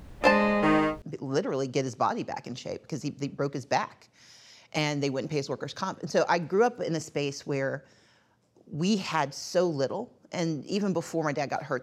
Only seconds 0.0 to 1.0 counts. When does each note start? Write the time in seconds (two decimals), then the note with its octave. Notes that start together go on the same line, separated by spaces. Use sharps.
0.24 G#3 D4 C5 D#5 A5
0.63 D#3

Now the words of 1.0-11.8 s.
literally get his body back in shape because he, he, broke his back and they wouldn't pay his workers comp and so i grew up in a space where we had so little and even before my dad got hurt